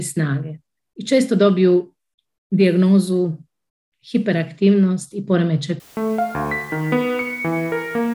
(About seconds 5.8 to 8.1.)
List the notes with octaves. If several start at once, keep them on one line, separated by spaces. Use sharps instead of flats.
A3
F5
D2
B6
D#3
B3
C#7
E3
A#4
A#3